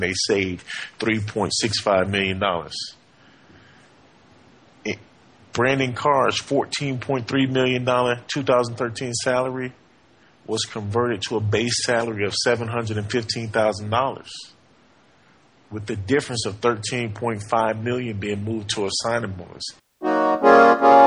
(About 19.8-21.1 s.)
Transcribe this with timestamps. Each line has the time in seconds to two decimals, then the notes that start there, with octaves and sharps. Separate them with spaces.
20.03 F#3 A#3 D#4 F#4
20.42 G3 A#3 C#4 F4 G#4
20.80 G3 A#3 C#4 F4 G#4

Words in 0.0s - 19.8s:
they saved 3.65 million dollars. Brandon Carr's $14.3 million 2013 salary was converted to a base salary of $715,000 with the difference of 13.5 million being moved to a signing bonus.